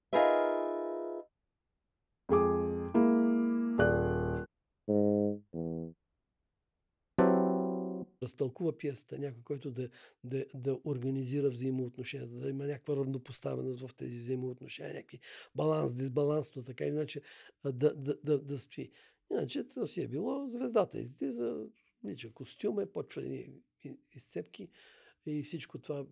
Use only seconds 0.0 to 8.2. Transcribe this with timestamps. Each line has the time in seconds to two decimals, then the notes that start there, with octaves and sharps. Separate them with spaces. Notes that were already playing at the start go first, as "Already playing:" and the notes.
0.13 D#4 F4 G#4 A#4 B4 E5
2.29 F2 G#3 G#4 D6
2.94 G#3 A#3 E4
3.78 D#1 G#4 D5 F#6
4.88 G#2
5.54 E2
7.18 F#3 C4 E4 G4 B4 A5